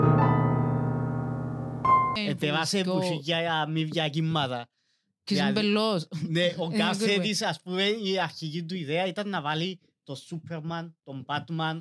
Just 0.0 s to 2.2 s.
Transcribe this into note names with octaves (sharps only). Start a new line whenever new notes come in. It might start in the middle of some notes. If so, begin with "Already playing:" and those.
Already playing: E1 D#2 D#3 A3 D#6
A5
B5
C6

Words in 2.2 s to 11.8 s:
επέβασε φυσικό. που για μη διακύμματα. Και είσαι Δηλαδή- μπελός. Ναι, ο Ε, κάθε good way. της ας πούμε η αρχική του ιδέα ήταν να βάλει το Superman, τον Batman,